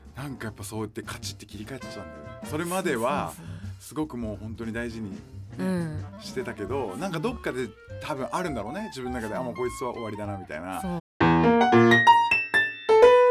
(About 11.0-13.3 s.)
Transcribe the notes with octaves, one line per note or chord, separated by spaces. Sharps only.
E2
A#3
F#5
A#2
A#6
A#5
E7
A6
A4
B4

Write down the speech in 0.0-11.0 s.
なんかやっぱそうやってカチッて切り替えてたんだよね。それまではすごくもう本当に大事にうん。してたけどなんかどっかで多分あるんだろうね。自分の中であもうこいつは終わりだなみたいな。